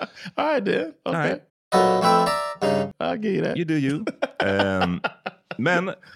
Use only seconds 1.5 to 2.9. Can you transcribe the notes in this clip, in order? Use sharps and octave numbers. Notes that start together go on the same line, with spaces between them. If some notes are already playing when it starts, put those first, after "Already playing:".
B1 A#2 F#3 A4 B4 D#5
F2 A3 C4 B4 E5 G5
D5 E5 A#5
G2 C#3 D#4